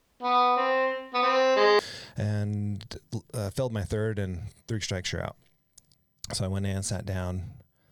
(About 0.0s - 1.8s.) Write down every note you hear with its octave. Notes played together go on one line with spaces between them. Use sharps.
B3
C4
B3
C4
G#3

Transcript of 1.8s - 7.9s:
and uh, failed my third and three strikes you're out. So I went in and sat down.